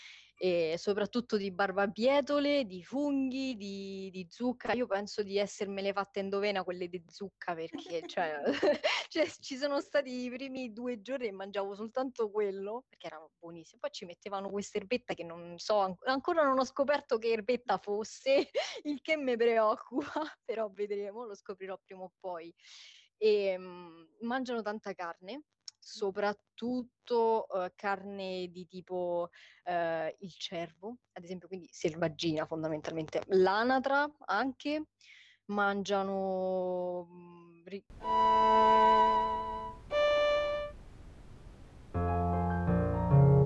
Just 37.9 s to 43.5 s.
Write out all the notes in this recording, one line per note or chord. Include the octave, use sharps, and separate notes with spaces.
A3 B5
D5
F2
G#5
C5
G6
A#1
A#5
C#3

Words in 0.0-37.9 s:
e soprattutto di barbabietole, di funghi, di, di, zucca. Io penso di essermele fatte endovena quelle di zucca perché cioè, cioè, ci sono stati i primi due giorni e mangiavo soltanto quello perché erano buonissime. Poi ci mettevano questa erbetta che non so, ancora non ho scoperto che erbetta fosse, il che mi preoccupa, però vedremo, lo scoprirò prima o poi. E, um, mangiano tanta carne soprattutto uh, carne di tipo uh, il cervo, ad esempio, quindi selvaggina fondamentalmente, l'anatra anche, mangiano mm,